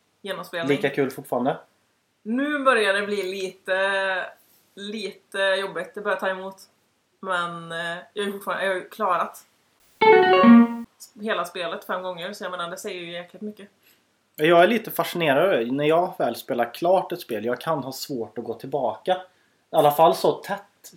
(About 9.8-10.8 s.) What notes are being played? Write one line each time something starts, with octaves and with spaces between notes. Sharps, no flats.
A4
F#4
F#4
C#5
A#3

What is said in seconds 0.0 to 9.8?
genomspelning. Lika kul fortfarande? Nu börjar det bli lite, lite jobbigt. Det börjar ta emot. Men eh, jag har ju fortfarande jag har ju klarat